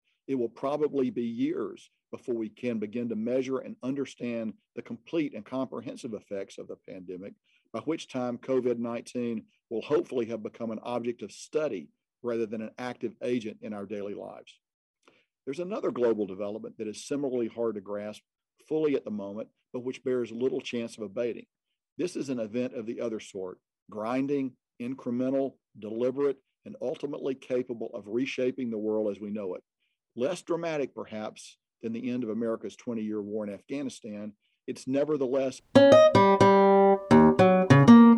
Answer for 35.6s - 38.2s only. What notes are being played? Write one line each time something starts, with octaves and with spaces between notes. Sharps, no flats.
C#4
D#5
G3
G3
D#2
F#3
C#3
A#3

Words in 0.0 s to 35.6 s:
It will probably be years before we can begin to measure and understand the complete and comprehensive effects of the pandemic, by which time COVID 19 will hopefully have become an object of study rather than an active agent in our daily lives. There's another global development that is similarly hard to grasp fully at the moment, but which bears little chance of abating. This is an event of the other sort grinding, incremental, deliberate, and ultimately capable of reshaping the world as we know it. Less dramatic, perhaps, than the end of America's 20 year war in Afghanistan, it's nevertheless